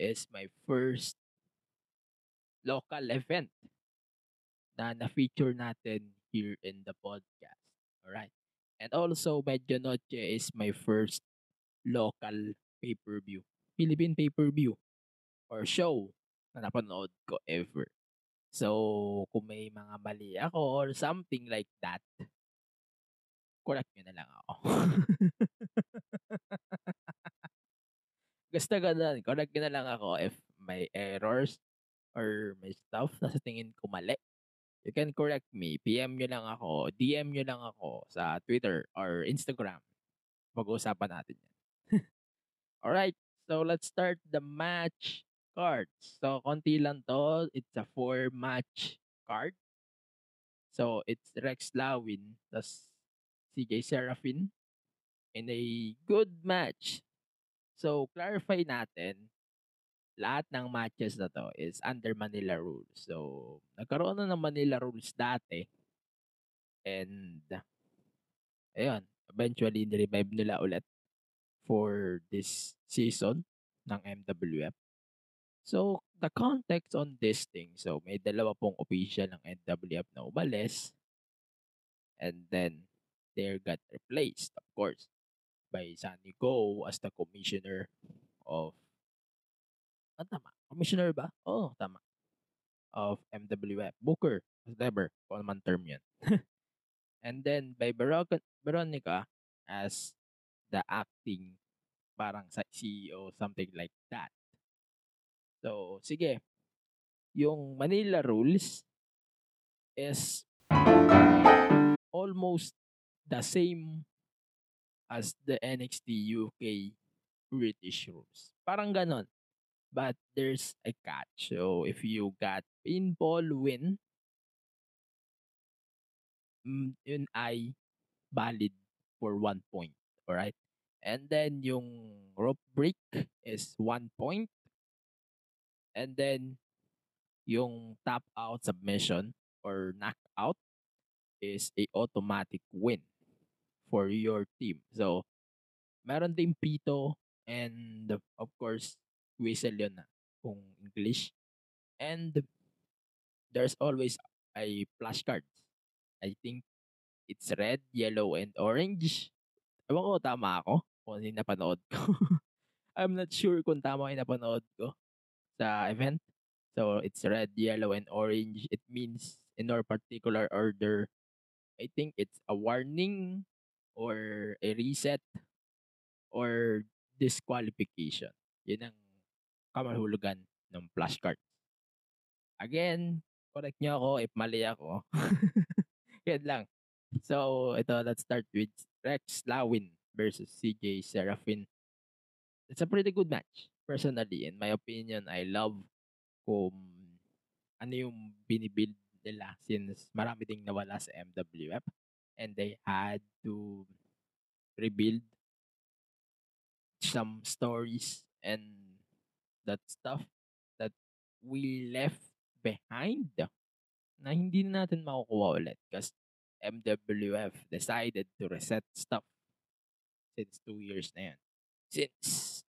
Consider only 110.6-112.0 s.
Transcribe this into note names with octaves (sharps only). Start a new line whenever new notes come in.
D2 C#4 B5
F3 A3 D4 E4 F4
A#1 E2 G3 D4 E5 E6
C4 G#4 A4 D#5 F#5 G5
D3 G3 D4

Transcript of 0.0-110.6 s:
is my first local event na na-feature natin here in the podcast. Alright? And also, Medyo Noche is my first local pay-per-view. Philippine pay-per-view or show na napanood ko ever. So, kung may mga mali ako or something like that, correct nyo na lang ako. Gusto ganun, correct nyo na lang ako if may errors or may stuff na sa tingin ko mali. You can correct me. PM nyo lang ako. DM nyo lang ako sa Twitter or Instagram. Pag-uusapan natin yan. Alright, so let's start the match cards. So, konti lang to. It's a four-match card. So, it's Rex Lawin, tas CJ Serafin in a good match. So, clarify natin, lahat ng matches na to is under Manila rules. So, nagkaroon na ng Manila rules dati. And, ayun, eventually, nirevive nila ulit for this season ng MWF. So, the context on this thing, so may dalawa pong official ng MWF na umalis. And then, they got replaced, of course, by Sunny Go as the commissioner of Ah, tama. Commissioner ba? Oo, tama. Of MWF. Booker. Whatever. Kung naman term yun. And then, by Veronica as the acting parang sa CEO, something like that. So, sige. Yung Manila rules is